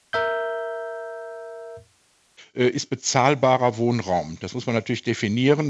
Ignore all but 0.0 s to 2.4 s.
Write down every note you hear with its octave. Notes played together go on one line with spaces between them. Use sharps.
A#4 E5 G6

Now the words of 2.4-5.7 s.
äh, ist bezahlbarer Wohnraum. Das muss man natürlich definieren.